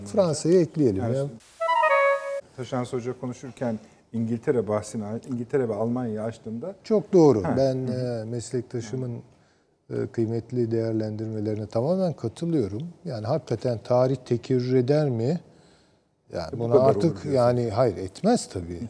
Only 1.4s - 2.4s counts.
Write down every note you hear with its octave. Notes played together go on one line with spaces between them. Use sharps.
E5
B5
A#5
D#5
C#5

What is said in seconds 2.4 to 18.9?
Taşan Hoca konuşurken İngiltere bahsini, İngiltere ve Almanya'yı açtığımda Çok doğru. Ha. Ben e, meslektaşımın e, kıymetli değerlendirmelerine tamamen katılıyorum. Yani hakikaten tarih tekerrür eder mi? Yani Bu bunu kadar olur artık yani hayır etmez tabii.